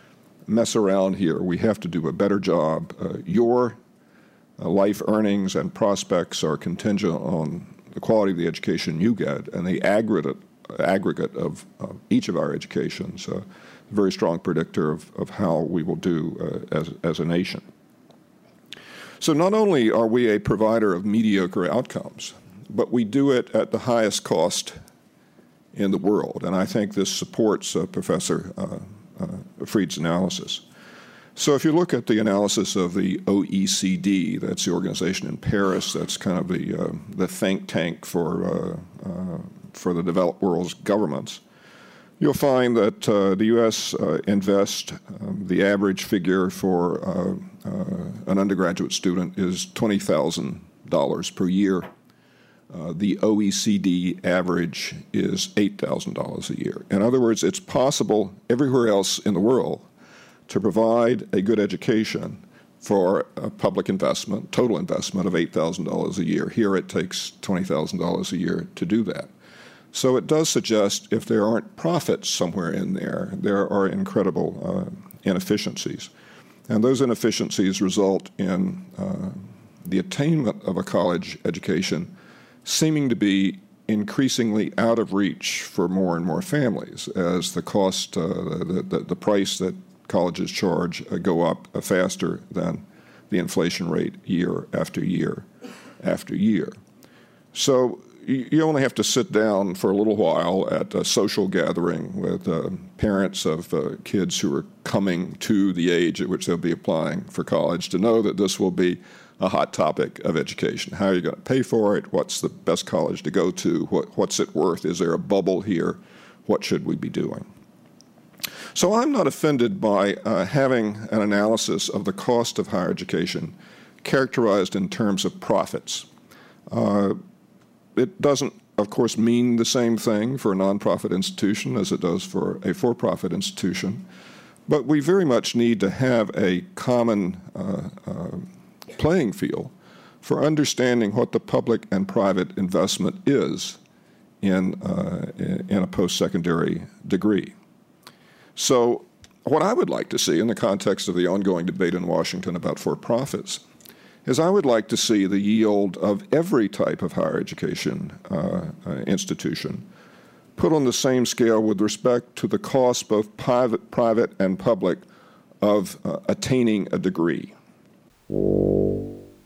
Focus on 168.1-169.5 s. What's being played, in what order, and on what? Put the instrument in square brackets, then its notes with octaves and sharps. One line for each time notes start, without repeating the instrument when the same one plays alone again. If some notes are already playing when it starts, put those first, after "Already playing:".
[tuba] G1